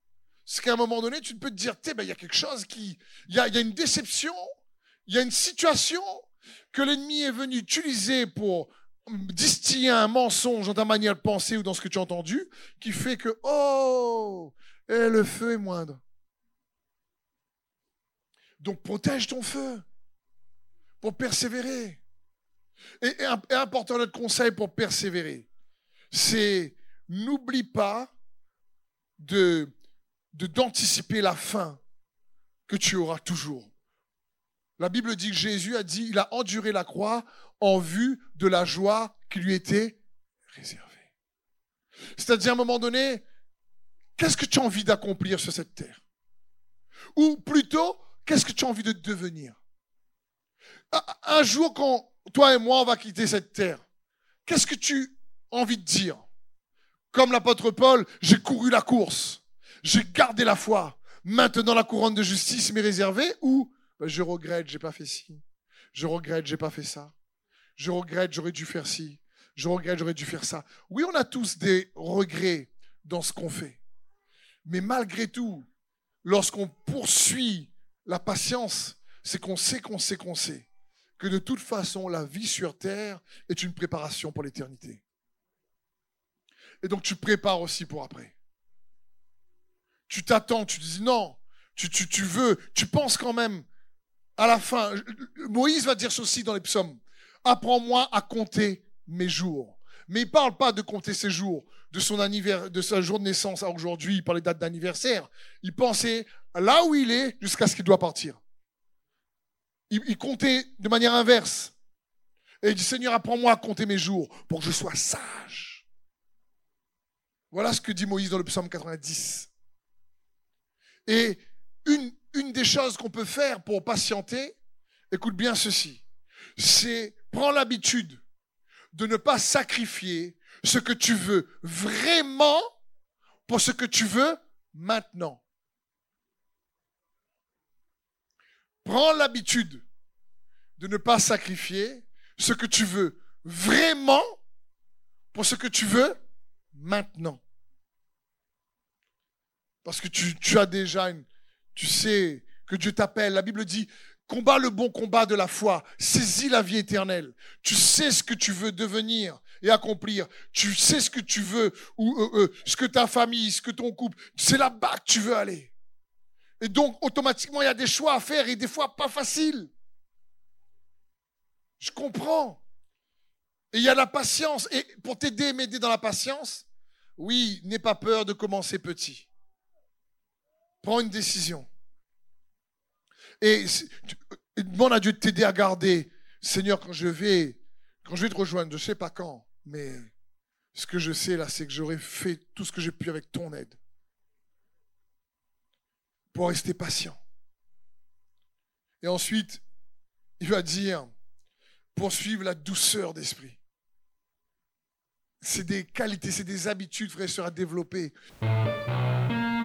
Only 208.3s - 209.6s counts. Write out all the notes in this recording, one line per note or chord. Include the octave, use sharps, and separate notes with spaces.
A2
D5
B1
A#3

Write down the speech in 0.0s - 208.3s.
c'est qu'à un moment donné, tu peux te dire, ben, il y a quelque chose qui, il y a, y a une déception, il y a une situation que l'ennemi est venu utiliser pour distiller un mensonge dans ta manière de penser ou dans ce que tu as entendu, qui fait que, oh, et le feu est moindre. Donc protège ton feu pour persévérer. Et, et important notre conseil pour persévérer, c'est n'oublie pas de de d'anticiper la fin que tu auras toujours. La Bible dit que Jésus a dit, il a enduré la croix en vue de la joie qui lui était réservée. C'est-à-dire à un moment donné, qu'est-ce que tu as envie d'accomplir sur cette terre? Ou plutôt, qu'est-ce que tu as envie de devenir? Un jour, quand toi et moi, on va quitter cette terre, qu'est-ce que tu as envie de dire? Comme l'apôtre Paul, j'ai couru la course. J'ai gardé la foi. Maintenant, la couronne de justice m'est réservée ou ben, je regrette, j'ai pas fait ci. Je regrette, j'ai pas fait ça. Je regrette, j'aurais dû faire ci. Je regrette, j'aurais dû faire ça. Oui, on a tous des regrets dans ce qu'on fait. Mais malgré tout, lorsqu'on poursuit la patience, c'est qu'on sait qu'on sait qu'on sait que de toute façon, la vie sur terre est une préparation pour l'éternité. Et donc tu prépares aussi pour après tu t'attends, tu dis non, tu, tu, tu veux, tu penses quand même à la fin. Moïse va dire ceci dans les psaumes. Apprends-moi à compter mes jours. Mais il parle pas de compter ses jours, de son anniversaire, de sa jour de naissance à aujourd'hui, par les dates d'anniversaire. Il pensait là où il est jusqu'à ce qu'il doit partir. Il, il, comptait de manière inverse. Et il dit, Seigneur, apprends-moi à compter mes jours pour que je sois sage. Voilà ce que dit Moïse dans le psaume 90. Et une, une des choses qu'on peut faire pour patienter, écoute bien ceci, c'est prends l'habitude de ne pas sacrifier ce que tu veux vraiment pour ce que tu veux maintenant. Prends l'habitude de ne pas sacrifier ce que tu veux vraiment pour ce que tu veux maintenant. Parce que tu, tu as déjà une, tu sais que Dieu t'appelle. La Bible dit, combat le bon combat de la foi, saisis la vie éternelle. Tu sais ce que tu veux devenir et accomplir. Tu sais ce que tu veux, ou euh, euh, ce que ta famille, ce que ton couple, c'est là-bas que tu veux aller. Et donc, automatiquement, il y a des choix à faire et des fois pas faciles. Je comprends. Et il y a la patience. Et pour t'aider, m'aider dans la patience, oui, n'aie pas peur de commencer petit. Prends une décision. Et, demande à Dieu de t'aider à garder. Seigneur, quand je vais, quand je vais te rejoindre, je sais pas quand, mais ce que je sais là, c'est que j'aurais fait tout ce que j'ai pu avec ton aide. Pour rester patient. Et ensuite, il va dire, poursuivre la douceur d'esprit. C'est des qualités, c'est des habitudes, frères et sœurs, à développer